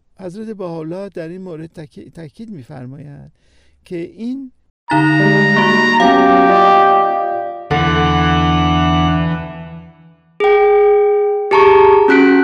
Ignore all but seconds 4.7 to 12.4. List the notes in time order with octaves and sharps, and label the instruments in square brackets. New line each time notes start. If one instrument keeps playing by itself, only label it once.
[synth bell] D3 D#4 A6 [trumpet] A#5
[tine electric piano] G3 G#3
[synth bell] A#3 F#4
[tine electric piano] F#3 B3 C#4 [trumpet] G4 [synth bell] F5
[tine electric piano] F4 D5 D#5
[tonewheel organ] E2 D4 F#5 [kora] D3 [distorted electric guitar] E3
[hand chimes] G#4 G5
G4 G#4 A5 A#5 C#6
C#4 F#4 F#6 B6 D7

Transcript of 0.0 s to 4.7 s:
حضرت بحالا در این مورد تاکید میفرمایند که این